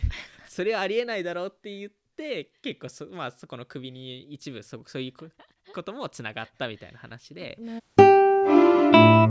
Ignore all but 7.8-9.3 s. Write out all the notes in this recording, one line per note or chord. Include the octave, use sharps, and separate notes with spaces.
G4
D4 E4 F4
A2 E4